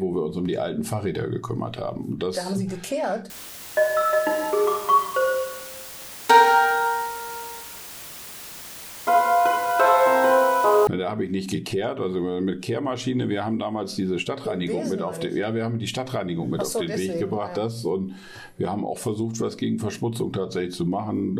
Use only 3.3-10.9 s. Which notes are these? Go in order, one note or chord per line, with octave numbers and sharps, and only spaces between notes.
D#5
E6
D#5
D#4
G#4
D6
C#6
C5
A#4 G5
B4 F5 C6
B4
C5 E5 F#5 A5
C4 A#4
B4
G#3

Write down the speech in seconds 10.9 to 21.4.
Da habe ich nicht gekehrt, also mit Kehrmaschine. Wir haben damals diese Stadtreinigung mit auf den, ja, wir haben die Stadtreinigung mit so, auf den deswegen, Weg gebracht, ja. das und wir haben auch versucht, was gegen Verschmutzung tatsächlich zu machen.